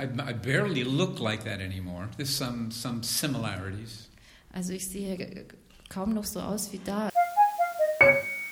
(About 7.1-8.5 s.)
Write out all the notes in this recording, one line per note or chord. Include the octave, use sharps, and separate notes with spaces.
F5
G#5
F5
D#5
C#5 C#7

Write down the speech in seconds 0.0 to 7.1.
I, I barely look like that anymore. There's some some similarities, Also ich sehe kaum noch so aus wie da.